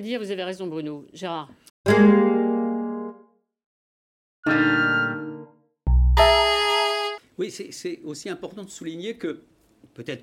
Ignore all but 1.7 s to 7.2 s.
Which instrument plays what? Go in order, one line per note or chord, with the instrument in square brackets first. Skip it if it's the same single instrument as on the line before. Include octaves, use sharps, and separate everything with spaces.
[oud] G3 G#3 A#3
[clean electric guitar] A#2 G3 A3 [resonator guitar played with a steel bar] D3 A#3 [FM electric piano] D#4 [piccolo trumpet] F6
[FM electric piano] B1
[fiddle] G#4 [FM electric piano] E5 A5 A#5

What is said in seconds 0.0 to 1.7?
dire, vous avez raison, Bruno. Gérard.